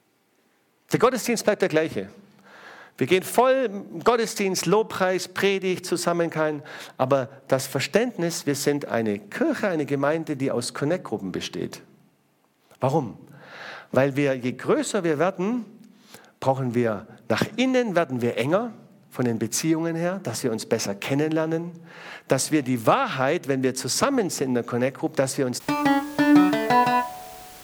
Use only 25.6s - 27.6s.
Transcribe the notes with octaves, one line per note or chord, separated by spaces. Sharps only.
D4
C#4
D4
F#3
A3
B3
B3